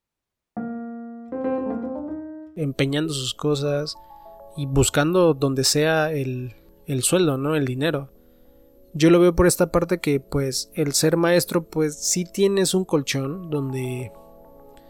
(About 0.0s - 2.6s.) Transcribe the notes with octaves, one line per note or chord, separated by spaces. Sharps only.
A#3
C4
C4
C4
A3
A#3
C4
D4
D#4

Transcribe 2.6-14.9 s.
empeñando sus cosas y buscando donde sea el, el sueldo, ¿no? El dinero. yo lo veo por esta parte que pues el ser maestro pues sí tienes un colchón donde